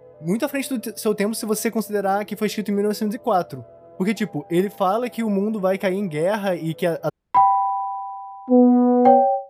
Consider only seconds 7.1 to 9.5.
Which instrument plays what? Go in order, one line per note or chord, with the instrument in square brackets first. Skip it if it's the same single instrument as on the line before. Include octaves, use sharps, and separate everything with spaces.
[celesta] G5 B5
[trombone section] B3
[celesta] C#5 G5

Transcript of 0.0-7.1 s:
muito à frente do seu tempo se você considerar que foi escrito em 1904. Porque, tipo, ele fala que o mundo vai cair em guerra e que a, a